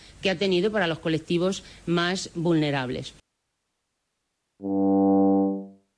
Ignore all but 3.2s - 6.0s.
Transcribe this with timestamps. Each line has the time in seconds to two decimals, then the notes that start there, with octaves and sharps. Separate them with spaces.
4.62 G2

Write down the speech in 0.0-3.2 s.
que ha tenido para los colectivos más vulnerables.